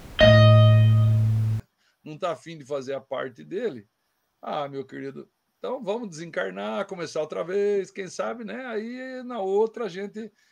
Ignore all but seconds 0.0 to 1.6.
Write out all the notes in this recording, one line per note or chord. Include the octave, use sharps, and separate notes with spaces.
A2 D#5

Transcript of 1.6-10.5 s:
não tá afim de fazer a parte dele, ah, meu querido, então vamos desencarnar, começar outra vez, quem sabe, né? Aí na outra a gente